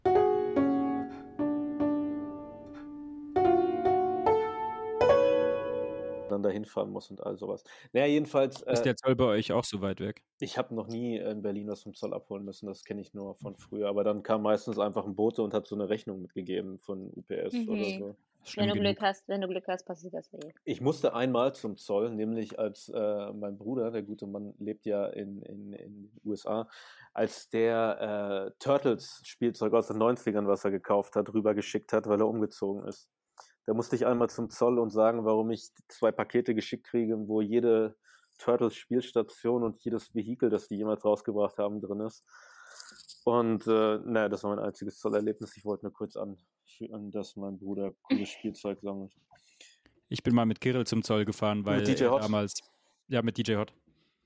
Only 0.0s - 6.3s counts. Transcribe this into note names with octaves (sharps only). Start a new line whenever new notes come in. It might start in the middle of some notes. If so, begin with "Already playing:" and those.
F#4
G#4
C#4
D4
D4
F#4
F4
F#4
A4
B4
C#5